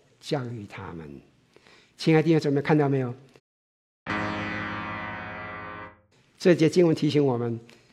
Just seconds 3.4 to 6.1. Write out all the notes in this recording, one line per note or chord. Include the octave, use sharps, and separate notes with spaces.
A1 F2 G#2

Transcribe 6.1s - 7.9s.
这节经文提醒我们，